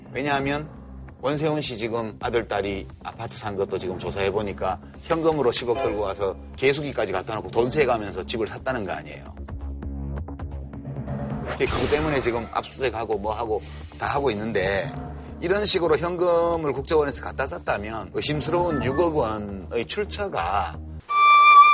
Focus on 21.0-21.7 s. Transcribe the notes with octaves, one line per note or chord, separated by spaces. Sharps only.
D6